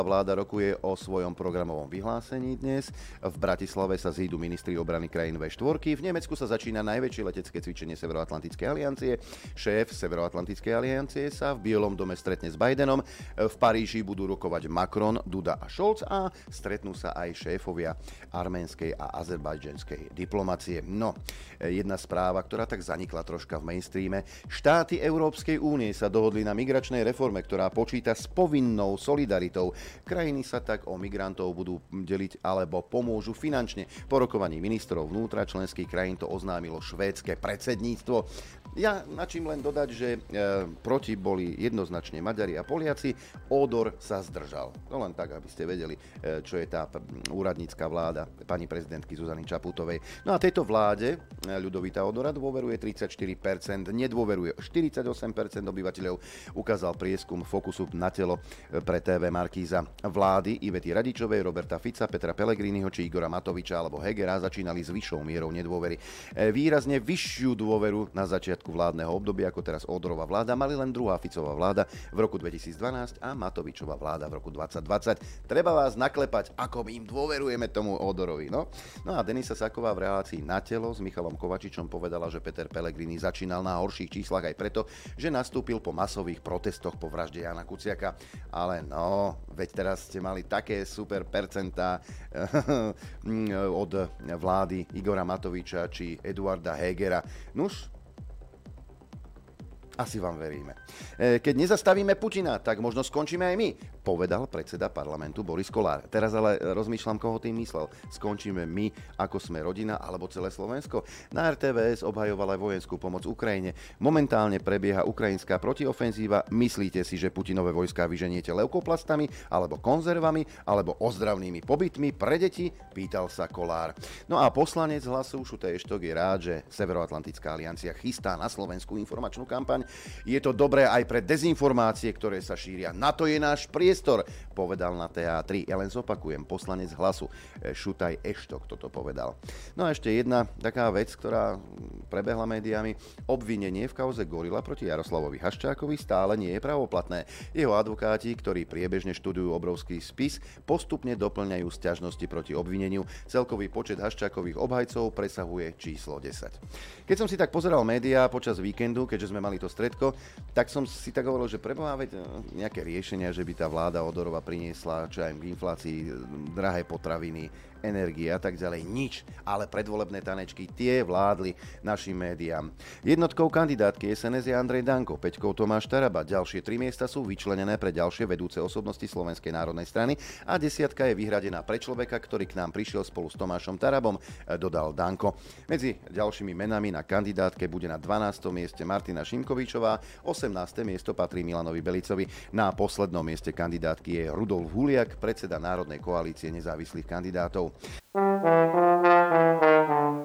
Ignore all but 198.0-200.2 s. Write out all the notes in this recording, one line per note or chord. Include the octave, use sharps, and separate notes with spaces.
G3
E3
F3
F3
E3
D#3
D3